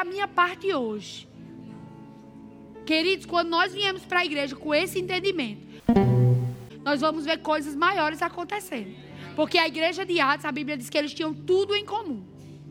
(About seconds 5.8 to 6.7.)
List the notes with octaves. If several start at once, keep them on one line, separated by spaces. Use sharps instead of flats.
A#3
G3
B2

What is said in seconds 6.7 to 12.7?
nós vamos ver coisas maiores acontecendo. Porque a igreja de Atos, a Bíblia diz que eles tinham tudo em comum.